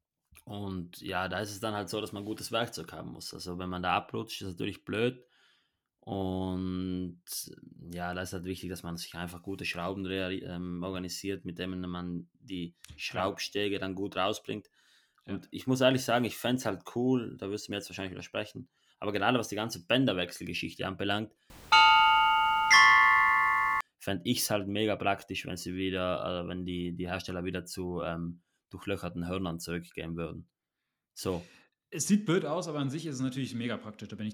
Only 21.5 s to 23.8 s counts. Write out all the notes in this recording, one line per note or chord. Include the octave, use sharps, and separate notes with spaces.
A5 D#6 F6 C#7 F7 F#7
C6 C#6 A6 B6 C7